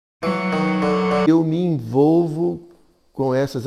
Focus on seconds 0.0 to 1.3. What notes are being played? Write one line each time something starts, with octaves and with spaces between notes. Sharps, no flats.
E3 F#3
D#3
D3
D3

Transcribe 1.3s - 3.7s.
eu me envolvo com essas